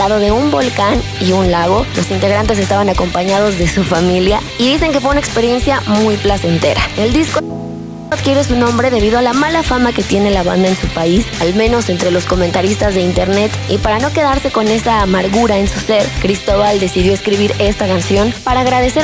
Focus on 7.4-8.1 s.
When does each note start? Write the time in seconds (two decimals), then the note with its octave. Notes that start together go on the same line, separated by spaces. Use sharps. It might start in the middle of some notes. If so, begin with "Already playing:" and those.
Already playing: A2 E3 B3 G#4
7.50 A1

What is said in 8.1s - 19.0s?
adquiere su nombre debido a la mala fama que tiene la banda en su país, al menos entre los comentaristas de internet, y para no quedarse con esa amargura en su ser, Cristóbal decidió escribir esta canción para agradecer